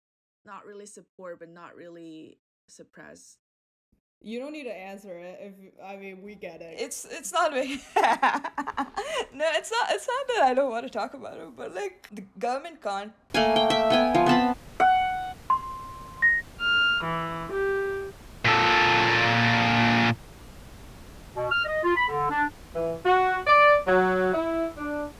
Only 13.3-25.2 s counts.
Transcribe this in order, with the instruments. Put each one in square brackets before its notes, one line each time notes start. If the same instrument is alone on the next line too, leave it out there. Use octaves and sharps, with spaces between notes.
[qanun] A3 A#3 G#5
G5
E5
B3 G5 G#5
F3
B3 C4 A5 B5
[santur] F#5
[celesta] C6
A#6
[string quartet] F6
E3
G4
[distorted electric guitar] A#2 A4
[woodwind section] B2
F6
D#5
F4
B5
D3
D4
[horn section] E3
F#4
D5
F#3
E4
D4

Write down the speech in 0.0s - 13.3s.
not really support, but not really suppress. You don't need to answer it if I mean we get it. it's it's not very no it's not it's not that i don't want to talk about it but like the government can't